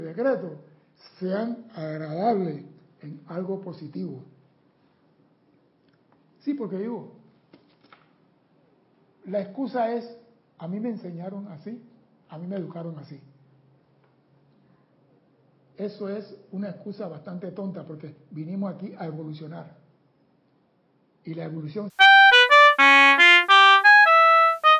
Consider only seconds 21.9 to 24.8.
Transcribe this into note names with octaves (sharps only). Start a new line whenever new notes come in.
G5
B4
D5
C#4
F4
G4
G#5
E5
D#5